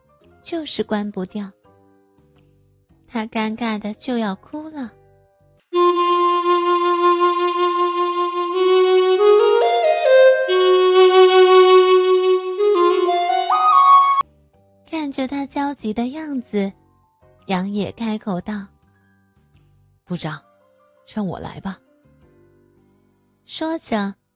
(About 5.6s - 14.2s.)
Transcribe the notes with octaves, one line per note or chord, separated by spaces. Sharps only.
F4
F4
F#4
G#4
A#4
F5
D#5
C5
F#4
G#4
F4
F#4
F5
F#5
D#6
C#6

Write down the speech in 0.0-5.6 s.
就是关不掉。他尴尬的就要哭了。